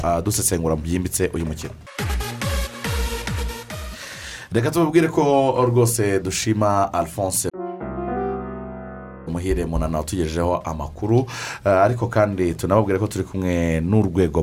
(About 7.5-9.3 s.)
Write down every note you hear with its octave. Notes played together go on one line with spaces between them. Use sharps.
F#3 F4
C2
F4
B3
G4